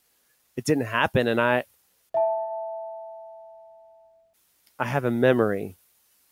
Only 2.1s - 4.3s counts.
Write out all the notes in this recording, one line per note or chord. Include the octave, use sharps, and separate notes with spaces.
E5 A5